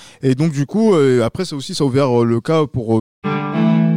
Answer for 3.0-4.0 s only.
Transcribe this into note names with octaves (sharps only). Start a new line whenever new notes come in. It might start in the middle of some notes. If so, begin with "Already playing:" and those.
D3 G3
E3 A3